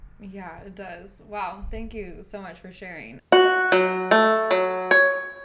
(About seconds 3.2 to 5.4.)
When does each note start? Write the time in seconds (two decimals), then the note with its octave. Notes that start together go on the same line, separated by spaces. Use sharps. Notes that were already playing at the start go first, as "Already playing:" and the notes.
3.32 F#4
3.72 F#3
4.11 A3
4.51 F#3
4.91 C#5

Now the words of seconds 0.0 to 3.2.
Yeah, it does. Wow, thank you so much for sharing.